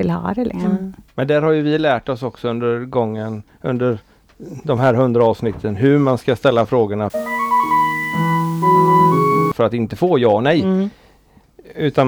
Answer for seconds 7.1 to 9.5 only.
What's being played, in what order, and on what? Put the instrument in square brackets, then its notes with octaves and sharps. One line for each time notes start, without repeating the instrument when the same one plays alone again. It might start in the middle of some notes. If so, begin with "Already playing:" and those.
[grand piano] A#3 [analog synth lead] D#5
[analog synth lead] B5
C#6
B5
[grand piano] D#3 [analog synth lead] C#6
[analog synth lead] B5
[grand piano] E3
[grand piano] F#3 [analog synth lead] B5
[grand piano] E3
[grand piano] F#3 [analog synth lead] B5
[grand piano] E3
[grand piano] C#3 [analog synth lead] C#6
[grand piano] E3
D#3